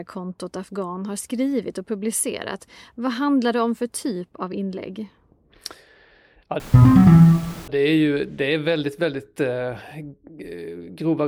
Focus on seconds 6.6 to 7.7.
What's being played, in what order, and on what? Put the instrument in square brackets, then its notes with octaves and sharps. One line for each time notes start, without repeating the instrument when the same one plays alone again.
[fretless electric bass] B2
C4
F#3
E3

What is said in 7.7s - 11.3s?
det är ju det är väldigt, väldigt eh, grova